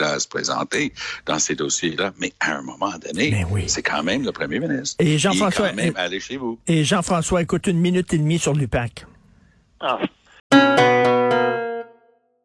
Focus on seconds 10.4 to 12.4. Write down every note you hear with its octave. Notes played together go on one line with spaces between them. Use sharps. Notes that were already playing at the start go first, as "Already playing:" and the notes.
B2 C#4
B2 B3
B2
A#3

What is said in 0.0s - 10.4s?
a à se présenter dans ces dossiers-là. Mais à un moment donné, oui. c'est quand même le premier ministre. Et Jean-François- chez vous. Et Jean-François, écoute une minute et demie sur l'UPAC. Ah.